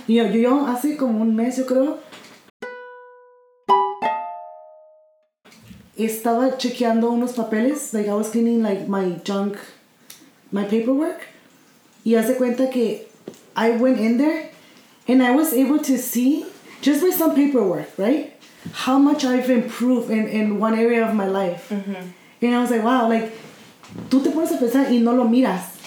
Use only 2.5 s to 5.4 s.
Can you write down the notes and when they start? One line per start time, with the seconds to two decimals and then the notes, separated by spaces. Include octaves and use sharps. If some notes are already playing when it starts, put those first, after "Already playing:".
2.62 B4
3.68 G4 G#5 B5
4.02 D#5 F5 A5